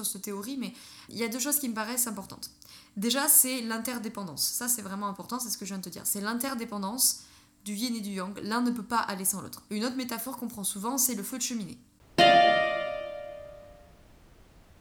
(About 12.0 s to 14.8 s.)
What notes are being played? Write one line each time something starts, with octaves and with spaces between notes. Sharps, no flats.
D5 D#5 F5